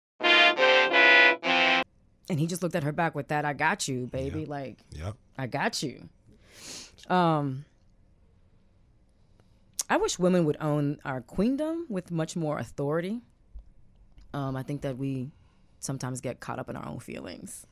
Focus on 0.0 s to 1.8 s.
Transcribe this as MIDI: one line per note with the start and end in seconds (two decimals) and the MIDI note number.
0.21 0.48 47
0.21 0.48 56
0.21 0.48 58
0.21 0.48 63
0.21 0.48 65
0.57 0.83 50
0.57 0.83 53
0.57 0.83 60
0.57 0.83 67
0.57 0.83 72
0.90 1.28 44
0.90 1.28 47
0.90 1.28 61
0.90 1.28 64
0.90 1.28 65
0.90 1.28 71
1.44 1.78 52
1.44 1.78 53
1.44 1.78 60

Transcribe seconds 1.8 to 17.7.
and he just looked at her back with that i got you baby like Yep. I got you. Um, I wish women would own our queendom with much more authority. Um, I think that we sometimes get caught up in our own feelings.